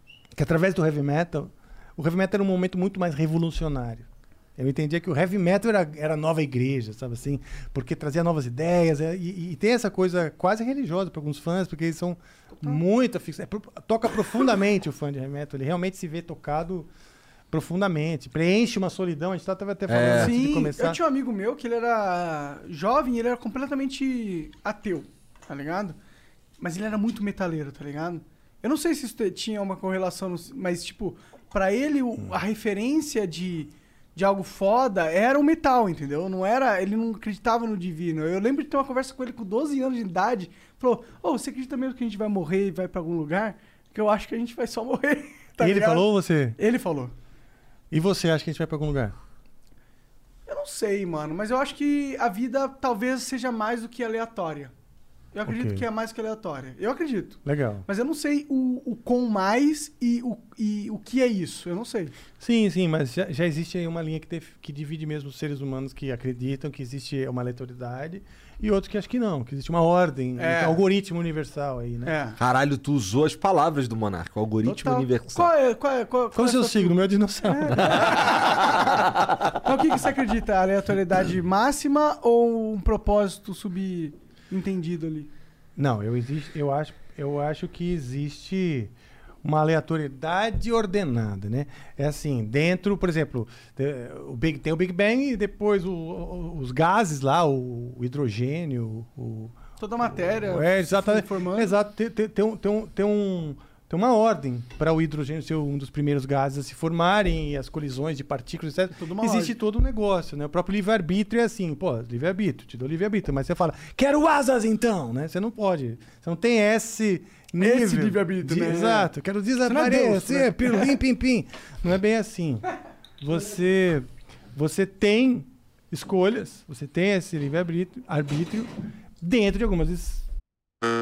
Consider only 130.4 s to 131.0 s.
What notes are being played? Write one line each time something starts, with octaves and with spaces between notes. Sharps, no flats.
A#2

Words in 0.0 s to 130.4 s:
que através do heavy metal. O heavy metal era um momento muito mais revolucionário. Eu entendia que o heavy metal era, era a nova igreja, sabe assim? Porque trazia novas ideias. é, e, e tem essa coisa quase religiosa para alguns fãs, porque eles são muito afixos. é toca profundamente o fã de heavy metal. Ele realmente se vê tocado profundamente. Preenche uma solidão. A gente estava até falando É. antes de Sim, começar. eu tinha um amigo meu que ele era jovem e ele era completamente ateu, tá ligado? Mas ele era muito metaleiro, tá ligado? Eu não sei se isso tinha uma correlação, mas tipo, pra ele o- a referência de, de algo foda era o metal, entendeu? Não era, ele não acreditava no divino. Eu lembro de ter uma conversa com ele com 12 anos de idade, falou: "Ô, você acredita mesmo que a gente vai morrer e vai pra algum lugar?" Que eu acho que a gente vai só morrer. tá e ele ligado? falou ou você? Ele falou. E você acha que a gente vai para algum lugar? Eu não sei, mano, mas eu acho que a vida talvez seja mais do que aleatória. Eu acredito Ok. que é mais que aleatória. Eu acredito. Legal. Mas eu não sei o, o com mais e o, e o que é isso. Eu não sei. Sim, sim, mas já, já existe aí uma linha que, def- que divide mesmo os seres humanos que acreditam que existe uma aleatoriedade e outros que acham que não, que existe uma ordem, É. um algoritmo universal aí, né? É. Caralho, tu usou as palavras do Monarca, o algoritmo Total. universal. Qual é, qual é, qual, Qual é o é seu signo? Meu é dinossauro. Mas o que, que você acredita? A aleatoriedade máxima ou um propósito subentendido ali? Não, eu, existe, eu, acho, eu acho que existe uma aleatoriedade ordenada, né? É assim, dentro, por exemplo, o Big, tem o Big Bang e depois o- o- os gases lá, o, o hidrogênio, o, Toda a matéria. É, exatamente. Formando. Exato. Tem, tem, tem, um, tem, um, um, uma ordem para o hidrogênio ser um dos primeiros gases a se formarem e as colisões de partículas, etc. Existe ordem. todo um negócio, né? O próprio livre-arbítrio é assim, pô, livre-arbítrio, te dou livre-arbítrio, mas você fala, quero asas então, né? Você não pode. Você não tem esse nível. Esse livre-arbítrio, né? Exato. Quero é Deus, desaparecer, né? pirulim, pim, pim. Não é bem assim. Você, você tem escolhas, você tem esse livre-arbítrio arbítrio dentro de algumas